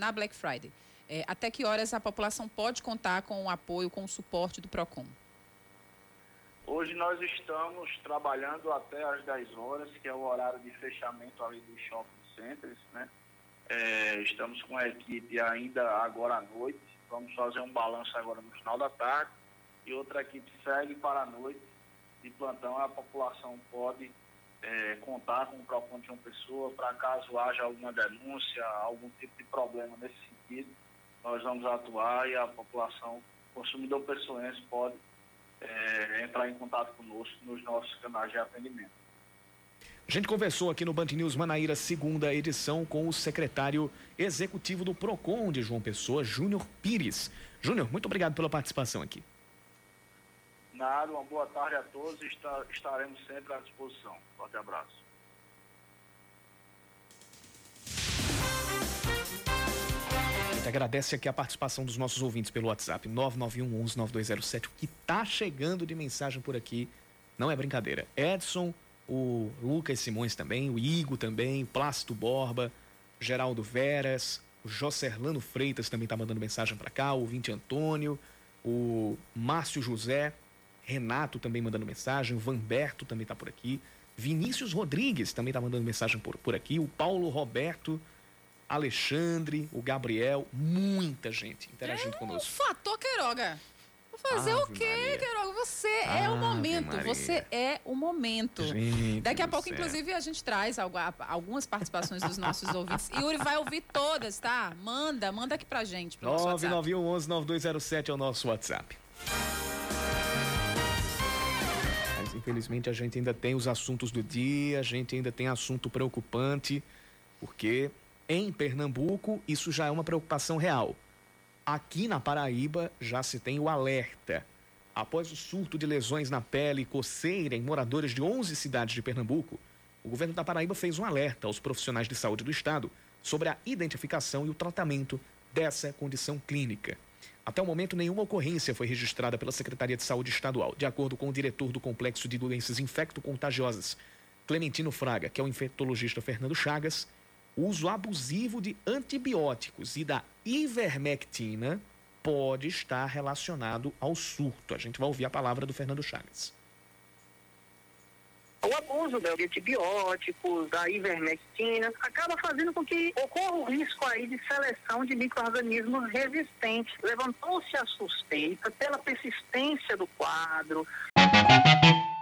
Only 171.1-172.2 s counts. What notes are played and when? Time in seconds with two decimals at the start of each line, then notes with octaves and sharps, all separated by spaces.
171.16 F#2 G#5
171.33 G#2
171.45 G#5
171.49 C3 F#5
171.66 D#3
171.83 E3 A5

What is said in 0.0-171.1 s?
na Black Friday, é, até que horas a população pode contar com o apoio, com o suporte do PROCON? Hoje nós estamos trabalhando até às 10 horas, que é o horário de fechamento ali dos shopping centers, né? É, estamos com a equipe ainda agora à noite, vamos fazer um balanço agora no final da tarde e outra equipe segue para a noite de plantão, a população pode é, contar com o PROCON de uma pessoa para caso haja alguma denúncia, algum tipo de problema nesse sentido, nós vamos atuar e a população, consumidor pessoense, pode é, entrar em contato conosco nos nossos canais de atendimento. A gente conversou aqui no Band News Manaíra, segunda edição, com o secretário executivo do PROCON de João Pessoa, Júnior Pires. Júnior, muito obrigado pela participação aqui. Nada, uma boa tarde a todos e estaremos sempre à disposição. Forte abraço. Gente agradece aqui a participação dos nossos ouvintes pelo WhatsApp 991 11 9207. O que tá chegando de mensagem por aqui não é brincadeira. Edson, o Lucas Simões também, o Igo também, Plácido Borba, Geraldo Veras, o Jocerlano Freitas também tá mandando mensagem para cá, o Vinte Antônio, o Márcio José, Renato também mandando mensagem, o Vanberto também tá por aqui, Vinícius Rodrigues também tá mandando mensagem por, por aqui, o Paulo Roberto, Alexandre, o Gabriel, muita gente interagindo é conosco. Um fator Queiroga. Vou fazer Ave o quê, Maria. Queiroga? Você Ave é o momento. Maria. Você é o momento. Gente Daqui a pouco, céu. inclusive, a gente traz algumas participações dos nossos ouvintes. Yuri vai ouvir todas, tá? Manda, manda aqui pra gente. 991 9207 é o nosso WhatsApp. Mas, infelizmente, a gente ainda tem os assuntos do dia, a gente ainda tem assunto preocupante, porque em Pernambuco, isso já é uma preocupação real. Aqui na Paraíba, já se tem o alerta. Após o surto de lesões na pele e coceira em moradores de 11 cidades de Pernambuco, o governo da Paraíba fez um alerta aos profissionais de saúde do estado sobre a identificação e o tratamento dessa condição clínica. Até o momento, nenhuma ocorrência foi registrada pela Secretaria de Saúde Estadual, de acordo com o diretor do Complexo de Doenças Infecto-Contagiosas, Clementino Fraga, que é o infectologista Fernando Chagas uso abusivo de antibióticos e da ivermectina pode estar relacionado ao surto. A gente vai ouvir a palavra do Fernando Chagas. O abuso né, de antibióticos, da ivermectina, acaba fazendo com que ocorra o risco aí de seleção de micro-organismos resistentes. Levantou-se a suspeita pela persistência do quadro,